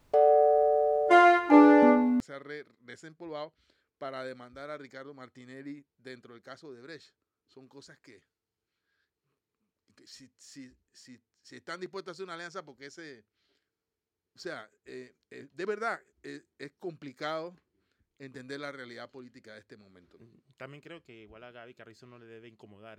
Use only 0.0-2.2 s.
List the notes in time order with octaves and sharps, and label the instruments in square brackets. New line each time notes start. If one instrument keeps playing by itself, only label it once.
[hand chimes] A4 D5 F#5
[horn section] F4
[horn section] D4 [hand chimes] G#4 B4 G#5
[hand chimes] B3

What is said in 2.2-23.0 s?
se ha desempolvado, para demandar a Ricardo Martinelli dentro del caso de Brecht? Son cosas que si, si, si, si están dispuestos a hacer una alianza, porque ese, O sea, eh, eh, de verdad, eh, es complicado entender la realidad política de este momento. También creo que igual a Gaby Carrizo no le debe incomodar